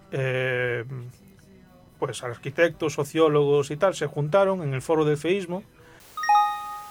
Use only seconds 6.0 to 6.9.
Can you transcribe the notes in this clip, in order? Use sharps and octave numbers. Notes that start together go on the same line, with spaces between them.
D#6
A#6
G#5
D#6